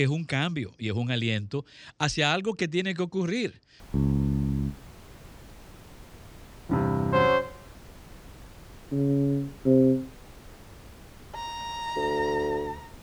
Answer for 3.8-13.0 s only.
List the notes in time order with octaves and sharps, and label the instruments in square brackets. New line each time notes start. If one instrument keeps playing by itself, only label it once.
[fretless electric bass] C#2
[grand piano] E2 G2 C3
[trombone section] F#3 C#4 C5
[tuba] C#3
C3
[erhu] A#5
[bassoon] D2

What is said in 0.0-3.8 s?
es un cambio y es un aliento hacia algo que tiene que ocurrir.